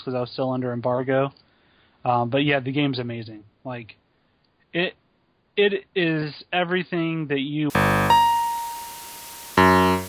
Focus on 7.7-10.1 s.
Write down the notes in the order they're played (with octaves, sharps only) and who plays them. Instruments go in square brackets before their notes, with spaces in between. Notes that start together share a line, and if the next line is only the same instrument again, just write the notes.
[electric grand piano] G1
A#5
F#2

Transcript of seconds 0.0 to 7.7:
because I was still under embargo. Um, but yeah, the game's amazing. Like, it it is everything that you